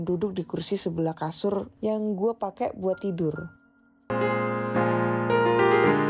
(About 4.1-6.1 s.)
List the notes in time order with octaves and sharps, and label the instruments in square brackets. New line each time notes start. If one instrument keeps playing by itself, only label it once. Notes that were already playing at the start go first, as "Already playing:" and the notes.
Already playing: [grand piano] A#2 G#3 C4
G#4
A#2 F3 G#3
A#4
F4
G4
G#4
D3 G#3 A#4